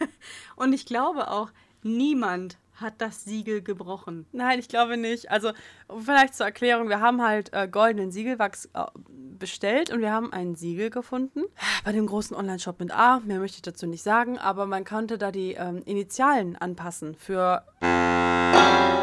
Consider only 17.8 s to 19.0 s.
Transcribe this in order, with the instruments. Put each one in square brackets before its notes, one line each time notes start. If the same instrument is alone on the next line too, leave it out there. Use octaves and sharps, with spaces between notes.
[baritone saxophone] F2
[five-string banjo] F#3 G3 C#4